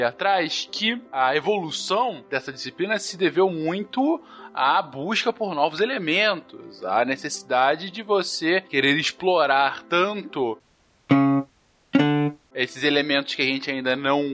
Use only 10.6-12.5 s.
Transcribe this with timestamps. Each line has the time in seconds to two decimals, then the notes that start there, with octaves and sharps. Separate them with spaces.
11.11 C#3 C#4
11.95 C#4
11.99 D3 D4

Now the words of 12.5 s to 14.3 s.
esses elementos que a gente ainda não